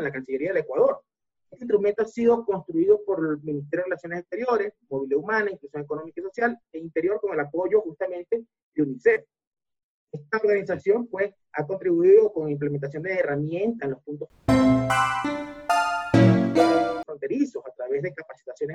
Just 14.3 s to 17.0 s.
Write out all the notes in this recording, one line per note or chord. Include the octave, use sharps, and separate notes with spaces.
C#2 B2 C4 E5 C6
G5 B5 C6 D6 E6 F#6
D4
F5 A5 D#6 F6
A#2 F#3 A#3 C#4 E4
D#4 E4 B4 D5 F5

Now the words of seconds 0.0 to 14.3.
en la Cancillería del Ecuador. Este instrumento ha sido construido por el Ministerio de Relaciones Exteriores, Movilidad Humana, Inclusión Económica y Social e Interior con el apoyo justamente de UNICEF. Esta organización pues, ha contribuido con implementación de herramientas en los puntos